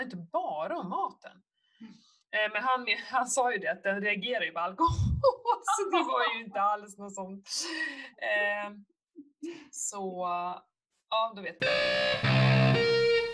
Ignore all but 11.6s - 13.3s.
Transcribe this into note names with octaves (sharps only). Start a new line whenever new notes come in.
C5 D5
C2
A#4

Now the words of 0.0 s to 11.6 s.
inte bara om maten. Eh, Men han, han sa ju det att den reagerar ju på alkohol, så det var ju inte alls något sånt. Eh, Så ja, då vet